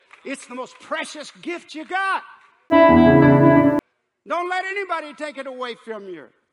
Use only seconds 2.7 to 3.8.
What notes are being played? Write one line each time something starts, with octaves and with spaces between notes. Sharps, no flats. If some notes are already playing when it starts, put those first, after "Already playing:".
D4 E4
E2
E4
C#3
E4
D4
D4 E4
D4